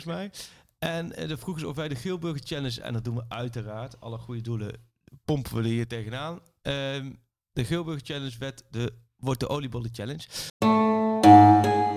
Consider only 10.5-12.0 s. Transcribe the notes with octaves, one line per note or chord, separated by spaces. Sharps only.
A3
G#2
G#4